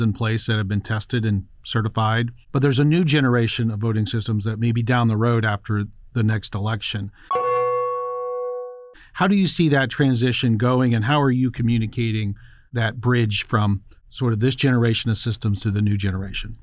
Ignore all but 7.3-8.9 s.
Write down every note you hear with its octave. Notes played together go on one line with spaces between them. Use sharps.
B4 F#5 C#6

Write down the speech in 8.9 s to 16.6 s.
How do you see that transition going and how are you communicating that bridge from sort of this generation of systems to the new generation?